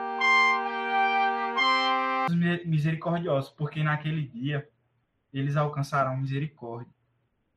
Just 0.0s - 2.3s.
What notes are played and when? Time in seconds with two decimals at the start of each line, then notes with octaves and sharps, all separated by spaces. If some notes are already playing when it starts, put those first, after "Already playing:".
Already playing: A#3 G4
0.20 C6
0.64 G5
1.55 C4 G4 C6